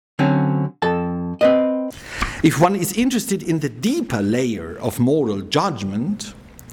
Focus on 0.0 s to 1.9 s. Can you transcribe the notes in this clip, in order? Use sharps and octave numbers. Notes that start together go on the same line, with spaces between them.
D3 F#3 C4 C#4
F2 A4 A5
C4 B4 D#5